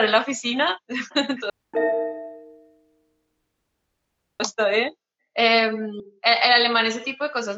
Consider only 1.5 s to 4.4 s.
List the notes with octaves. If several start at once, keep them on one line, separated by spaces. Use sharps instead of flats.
D#4 A#4 E5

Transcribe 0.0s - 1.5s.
en la oficina, todo